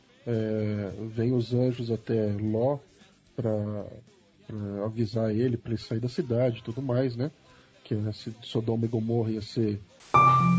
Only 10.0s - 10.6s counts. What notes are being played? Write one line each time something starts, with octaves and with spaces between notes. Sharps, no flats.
C3 D6
F3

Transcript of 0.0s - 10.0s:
é, vem os anjos até Ló para avisar ele para ele sair da cidade e tudo mais, né? que né, Sodoma e Gomorra ia ser